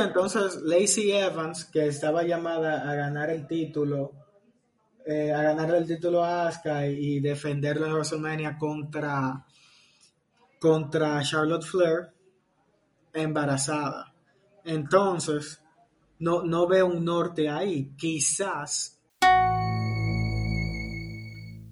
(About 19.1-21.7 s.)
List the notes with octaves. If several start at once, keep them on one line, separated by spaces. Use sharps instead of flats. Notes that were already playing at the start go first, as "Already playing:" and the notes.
A1 F#4 C#7